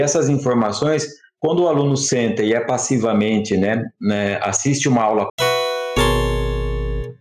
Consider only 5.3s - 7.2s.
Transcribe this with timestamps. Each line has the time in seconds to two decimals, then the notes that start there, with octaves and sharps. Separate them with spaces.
5.39 F#4 B4 E5
5.97 G#1 B2 G#4 A#4 C#5 A5 C6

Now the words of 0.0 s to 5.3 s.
essas informações quando o aluno senta e é passivamente, né, né, assiste uma aula